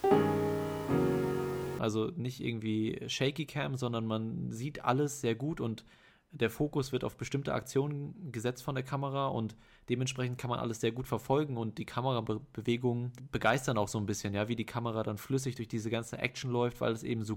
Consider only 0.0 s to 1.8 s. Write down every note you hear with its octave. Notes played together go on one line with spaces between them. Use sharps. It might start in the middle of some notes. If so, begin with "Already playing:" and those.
G4
G2 D#3 G#3 C#4 G#4
E2 C#3 F#3 A#3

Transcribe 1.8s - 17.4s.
Also nicht irgendwie Shaky Cam, sondern man sieht alles sehr gut und der Fokus wird auf bestimmte Aktionen gesetzt von der Kamera und dementsprechend kann man alles sehr gut verfolgen und die Kamerabewegungen begeistern auch so ein bisschen, ja, wie die Kamera dann flüssig durch diese ganze Action läuft, weil es eben so